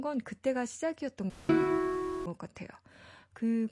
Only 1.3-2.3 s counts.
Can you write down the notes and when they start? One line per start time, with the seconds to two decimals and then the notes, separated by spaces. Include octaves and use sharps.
1.49 E4 F#4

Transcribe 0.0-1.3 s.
건 그때가 시작이었던